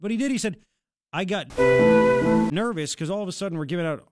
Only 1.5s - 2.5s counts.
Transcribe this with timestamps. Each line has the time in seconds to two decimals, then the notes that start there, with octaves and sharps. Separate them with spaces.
1.58 C3 B4
1.79 E3 A3
2.00 C3
2.21 E3 A3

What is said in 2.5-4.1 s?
nervous because all of a sudden we're giving out